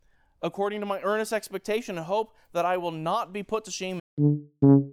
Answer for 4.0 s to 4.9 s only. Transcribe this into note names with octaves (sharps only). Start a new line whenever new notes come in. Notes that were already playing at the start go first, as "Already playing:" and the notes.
D3
C#3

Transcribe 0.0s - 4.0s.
According to my earnest expectation and hope that I will not be put to shame